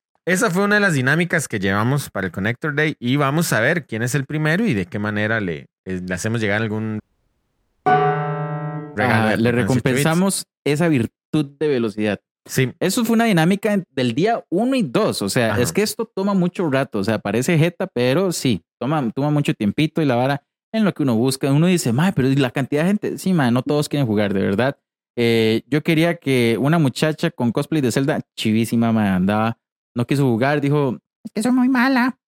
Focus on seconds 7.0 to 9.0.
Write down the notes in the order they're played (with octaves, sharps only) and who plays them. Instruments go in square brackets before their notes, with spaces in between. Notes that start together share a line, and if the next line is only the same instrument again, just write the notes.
[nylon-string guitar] D3 D#3 D4 [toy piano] G#4 [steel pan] F#5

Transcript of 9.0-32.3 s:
regalo. Ah, le recompensamos esa virtud de velocidad. Sí, Eso fue una dinámica del día 1 y 2. O sea, Ajá. es que esto toma mucho rato. O sea, parece jeta, pero sí, toma, toma mucho tiempito y la vara en lo que uno busca. Uno dice, madre, pero ¿y la cantidad de gente. Sí, madre, no todos quieren jugar, de verdad. Eh, yo quería que una muchacha con cosplay de Zelda, chivísima, me andaba, no quiso jugar, dijo, es que soy muy mala.